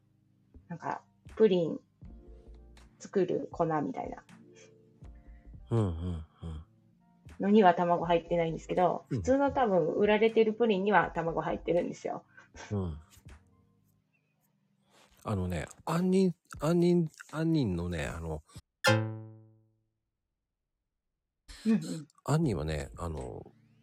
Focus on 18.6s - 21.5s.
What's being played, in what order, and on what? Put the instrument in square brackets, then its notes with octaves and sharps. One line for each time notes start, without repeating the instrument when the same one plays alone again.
[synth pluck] A2 C5 G#5 F6 G#6 A6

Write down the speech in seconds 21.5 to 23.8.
うんうん。杏仁はね、あの、